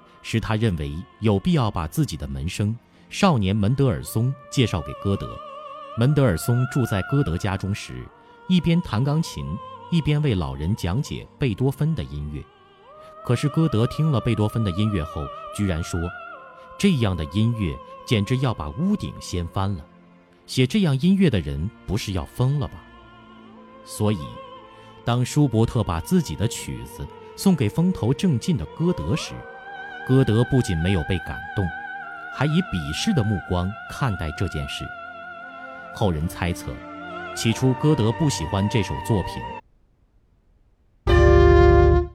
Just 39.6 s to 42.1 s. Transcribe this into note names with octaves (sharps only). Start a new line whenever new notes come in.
G#1 D2 F4 G4 D5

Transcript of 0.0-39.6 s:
使他认为有必要把自己的门生少年门德尔松介绍给歌德。门德尔松住在歌德家中时。一边弹钢琴，一边为老人讲解贝多芬的音乐。可是歌德听了贝多芬的音乐后，居然说：“这样的音乐简直要把屋顶掀翻了！写这样音乐的人不是要疯了吧？”所以，当舒伯特把自己的曲子送给风头正劲的歌德时，歌德不仅没有被感动，还以鄙视的目光看待这件事。后人猜测。起初，歌德不喜欢这首作品，